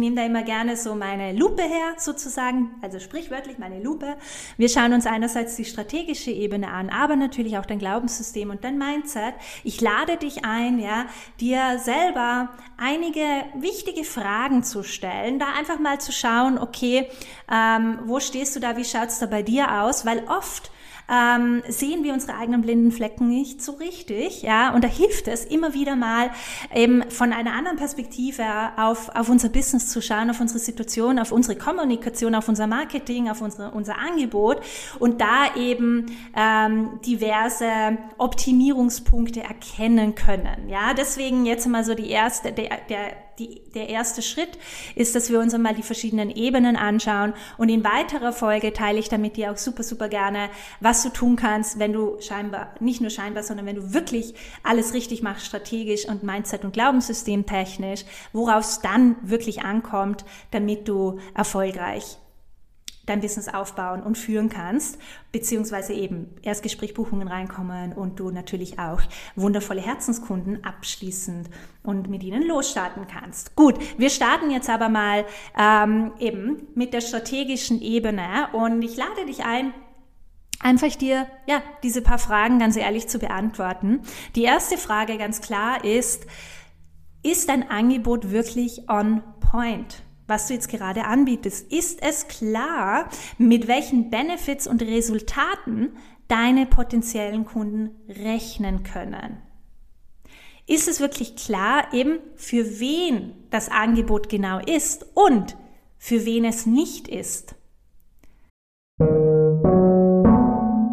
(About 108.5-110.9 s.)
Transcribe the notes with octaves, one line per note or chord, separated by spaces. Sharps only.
D#3
F#3
A3 B3